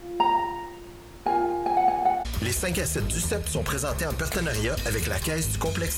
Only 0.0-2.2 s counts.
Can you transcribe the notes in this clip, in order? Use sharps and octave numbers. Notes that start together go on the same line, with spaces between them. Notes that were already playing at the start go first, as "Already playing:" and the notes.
Already playing: F4
A#5
F4 A#4 G#5
G#5
F#5
G#5
F#5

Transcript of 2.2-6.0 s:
Les 5 à 7 du CEP sont présentés en partenariat avec la Caisse du complexe